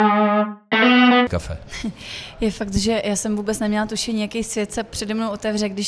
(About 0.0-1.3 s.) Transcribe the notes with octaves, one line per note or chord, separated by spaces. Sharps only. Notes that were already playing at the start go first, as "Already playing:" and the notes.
Already playing: G#3
A3
B3
B3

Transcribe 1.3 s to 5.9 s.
kafe. Je fakt, že já jsem vůbec neměla tušení, jaký svět se přede mnou otevře, když